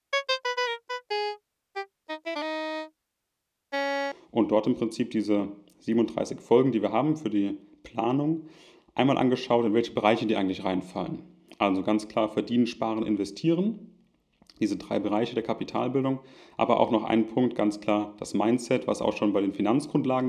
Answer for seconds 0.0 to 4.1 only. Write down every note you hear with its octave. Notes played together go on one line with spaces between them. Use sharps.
C#5
C5
B4
B4
A#4
B4
G#4
G4
D#4
E4
D4
D#4
C#4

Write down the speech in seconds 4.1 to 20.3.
und dort im Prinzip diese 37 Folgen, die wir haben für die Planung, einmal angeschaut, in welche Bereiche die eigentlich reinfallen. Also ganz klar verdienen, sparen, investieren. Diese drei Bereiche der Kapitalbildung. Aber auch noch ein Punkt, ganz klar das Mindset, was auch schon bei den Finanzgrundlagen